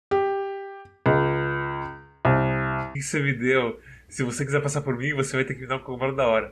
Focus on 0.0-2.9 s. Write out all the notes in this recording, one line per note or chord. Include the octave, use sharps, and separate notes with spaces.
G4
C#2
C2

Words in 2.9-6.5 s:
que você me deu? Se você quiser passar por mim, você vai ter que me dar um cogumelo da hora.